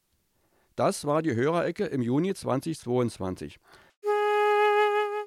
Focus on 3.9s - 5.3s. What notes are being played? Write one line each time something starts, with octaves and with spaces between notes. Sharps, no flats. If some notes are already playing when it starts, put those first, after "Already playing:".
G#4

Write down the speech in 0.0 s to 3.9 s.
Das war die Hörerecke im Juni 2022.